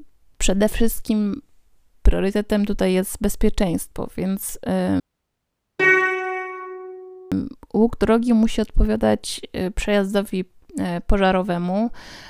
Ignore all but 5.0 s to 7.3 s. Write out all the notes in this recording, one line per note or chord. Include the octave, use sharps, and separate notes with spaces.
F#4